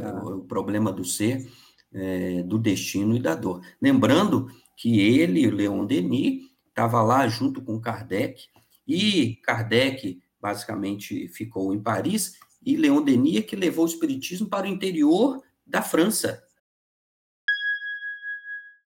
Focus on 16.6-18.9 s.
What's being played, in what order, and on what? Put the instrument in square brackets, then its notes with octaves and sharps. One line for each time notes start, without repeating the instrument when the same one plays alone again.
[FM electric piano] G#6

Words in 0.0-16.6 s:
Ah. O, o, problema do ser, é, do destino e da dor. Lembrando que ele, Leon Denis, estava lá junto com Kardec, e Kardec basicamente ficou em Paris, e Leon Denis é que levou o espiritismo para o interior da França.